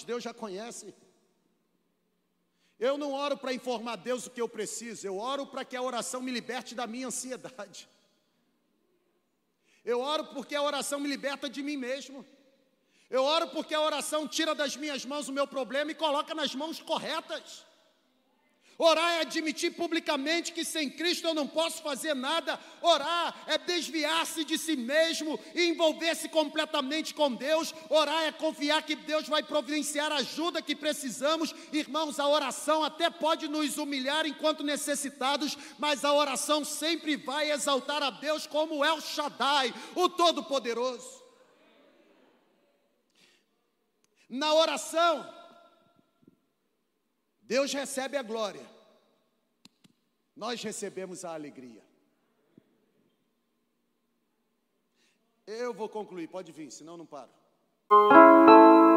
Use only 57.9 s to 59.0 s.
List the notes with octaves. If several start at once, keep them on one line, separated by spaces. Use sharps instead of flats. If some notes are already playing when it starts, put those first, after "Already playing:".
Already playing: G#3 C6
C#4 E4
A3 E6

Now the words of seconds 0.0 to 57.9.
Deus já conhece. Eu não oro para informar Deus o que eu preciso, eu oro para que a oração me liberte da minha ansiedade. Eu oro porque a oração me liberta de mim mesmo. Eu oro porque a oração tira das minhas mãos o meu problema e coloca nas mãos corretas. Orar é admitir publicamente que sem Cristo eu não posso fazer nada. Orar é desviar-se de si mesmo e envolver-se completamente com Deus. Orar é confiar que Deus vai providenciar a ajuda que precisamos. Irmãos, a oração até pode nos humilhar enquanto necessitados, mas a oração sempre vai exaltar a Deus como El Shaddai, o Todo-Poderoso. Na oração, Deus recebe a glória, nós recebemos a alegria. Eu vou concluir, pode vir, senão não paro.